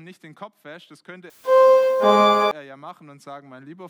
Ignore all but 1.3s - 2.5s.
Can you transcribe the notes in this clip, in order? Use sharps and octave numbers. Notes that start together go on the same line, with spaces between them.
C5
G#3 D6